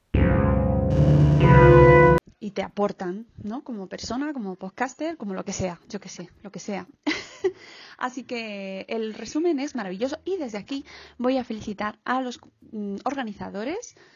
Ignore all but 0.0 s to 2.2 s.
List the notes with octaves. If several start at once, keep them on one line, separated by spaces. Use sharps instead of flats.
C#2 F#2 B2 F3
D2 D3 D#3
C2 C3 F3 F4 B4